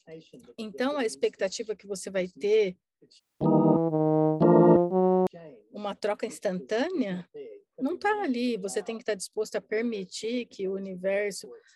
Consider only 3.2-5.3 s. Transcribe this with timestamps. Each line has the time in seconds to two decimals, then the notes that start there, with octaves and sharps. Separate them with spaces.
3.41 D#3 E3 G3 A#3 D#4
3.91 D#3
4.41 E3 F3 A3 D4 F4 A#4
4.91 F#3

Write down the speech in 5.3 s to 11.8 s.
uma troca instantânea não está ali. Você tem que estar tá disposto a permitir que o universo